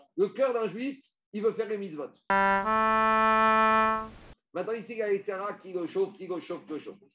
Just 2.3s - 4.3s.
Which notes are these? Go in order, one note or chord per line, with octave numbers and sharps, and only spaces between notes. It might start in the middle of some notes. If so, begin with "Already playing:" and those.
Already playing: G3
A3